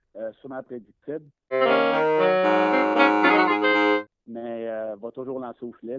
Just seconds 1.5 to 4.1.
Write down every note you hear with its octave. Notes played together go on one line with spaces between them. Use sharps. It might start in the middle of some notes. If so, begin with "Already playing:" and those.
Already playing: C3
C4
D#3 A#3 C#4
D#3
F#3
G#2
F#3 C4
G#2 A#3 C#4
F#3 C#4 F4
G#4
D#4 F#4
G#2 F4 G#4
G#4 C5
G#2